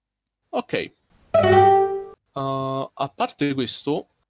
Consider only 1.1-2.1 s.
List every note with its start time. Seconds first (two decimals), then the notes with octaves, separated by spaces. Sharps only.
1.34 E5
1.43 F#4
1.52 G4